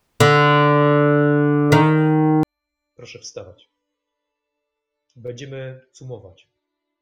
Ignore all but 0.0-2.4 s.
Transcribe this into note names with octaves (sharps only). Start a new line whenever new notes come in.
D3
D#3